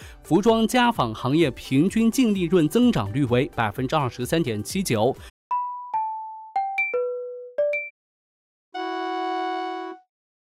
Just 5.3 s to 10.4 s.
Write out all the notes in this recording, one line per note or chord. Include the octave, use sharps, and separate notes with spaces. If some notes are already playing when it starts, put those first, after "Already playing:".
B5
A5
G5
D7
B4
D5
D7
E4 F#4 F#5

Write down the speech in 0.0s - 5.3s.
服装家纺行业平均净利润增长率为百分之二十三点七九。